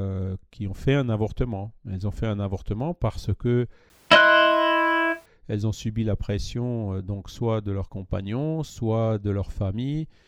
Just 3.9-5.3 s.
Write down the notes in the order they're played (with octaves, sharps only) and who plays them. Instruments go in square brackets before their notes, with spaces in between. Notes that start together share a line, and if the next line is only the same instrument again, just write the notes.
[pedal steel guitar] E4 D#5 C6 F#6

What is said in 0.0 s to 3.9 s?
qui ont fait un avortement. Elles ont fait un avortement parce que